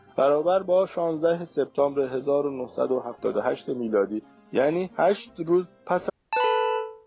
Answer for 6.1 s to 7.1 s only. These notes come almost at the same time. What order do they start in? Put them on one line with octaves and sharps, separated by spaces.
A5 B4 B5 A4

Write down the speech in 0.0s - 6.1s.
برابر با 16 سپتامبر 1978 میلادی یعنی هشت روز پس